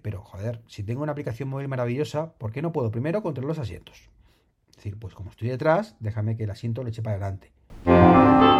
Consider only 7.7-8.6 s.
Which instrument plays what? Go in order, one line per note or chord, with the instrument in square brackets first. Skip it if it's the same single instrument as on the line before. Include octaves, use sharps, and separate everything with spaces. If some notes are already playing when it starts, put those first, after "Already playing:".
[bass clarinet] F2 [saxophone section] C3 F3
[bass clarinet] G#2
[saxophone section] D2 D4 [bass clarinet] C4
[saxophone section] D2 G#4 A4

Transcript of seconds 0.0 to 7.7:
Pero, joder, si tengo una aplicación móvil maravillosa, ¿por qué no puedo primero controlar los asientos? Es decir, pues como estoy detrás, déjame que el asiento lo eche para adelante